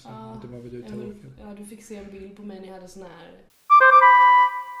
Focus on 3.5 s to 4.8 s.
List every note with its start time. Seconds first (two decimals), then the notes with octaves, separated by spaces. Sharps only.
3.70 D6
3.81 C5
3.91 D6
4.01 B5